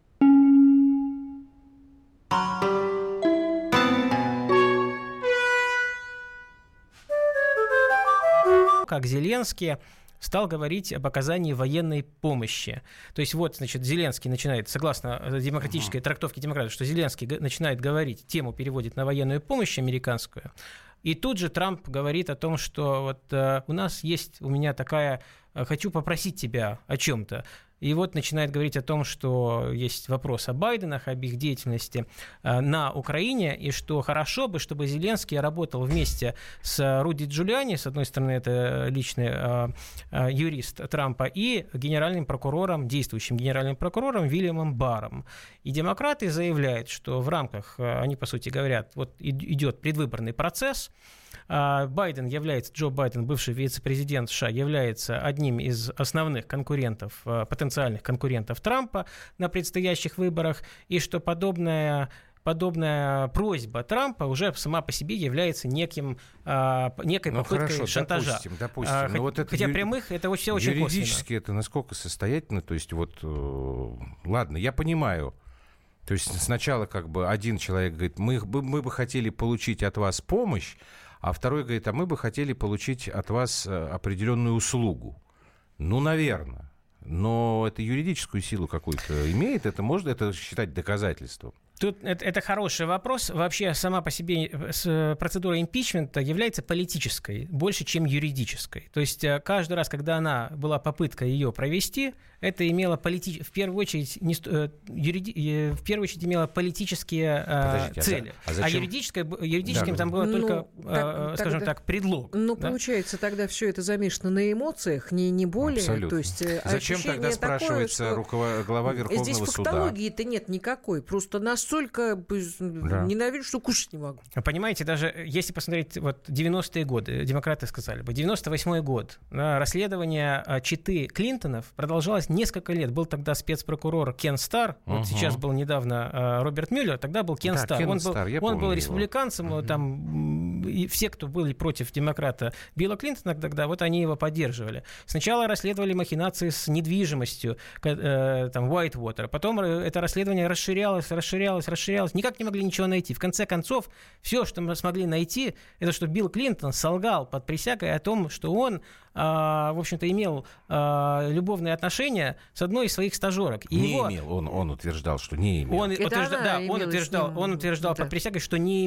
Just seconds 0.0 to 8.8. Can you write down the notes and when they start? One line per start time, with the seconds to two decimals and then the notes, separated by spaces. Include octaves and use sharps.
0.21 C#4
2.31 F#3 B5 C6 F6
2.62 G3 G4
3.22 E4 E5
3.72 B3 C4 A5 C#7 D7
4.11 B2 G#5
4.49 F#4 C#5 A5
5.23 B4
7.10 D5
7.34 C#5
7.56 A4
7.69 C5
7.90 G5
8.06 D6
8.22 E5
8.44 F#4
8.66 D6